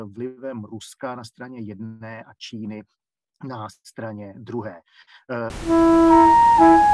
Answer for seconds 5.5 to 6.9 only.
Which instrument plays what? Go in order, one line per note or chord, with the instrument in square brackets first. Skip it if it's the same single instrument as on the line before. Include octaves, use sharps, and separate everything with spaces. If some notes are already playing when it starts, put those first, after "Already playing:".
[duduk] E4
[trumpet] A#5
[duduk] E4 [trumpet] G#5